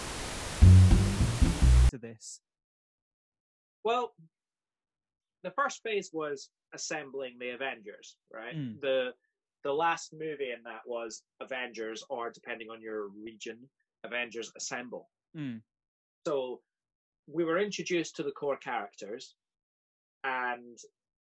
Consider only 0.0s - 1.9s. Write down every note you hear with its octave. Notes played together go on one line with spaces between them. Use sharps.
F#2
G1 G3
A#1
C4 D4
B1